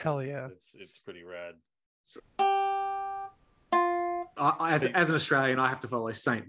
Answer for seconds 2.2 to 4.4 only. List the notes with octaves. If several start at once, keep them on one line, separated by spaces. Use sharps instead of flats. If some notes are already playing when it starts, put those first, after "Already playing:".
G4
F4